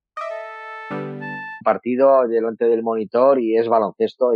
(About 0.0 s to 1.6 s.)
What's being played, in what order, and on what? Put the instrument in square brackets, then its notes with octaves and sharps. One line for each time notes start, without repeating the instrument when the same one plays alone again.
[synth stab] D#5 E5 [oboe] D6
[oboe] A4
[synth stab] D3 G3 B3
[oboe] A5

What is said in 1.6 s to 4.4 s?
partido delante del monitor y es baloncesto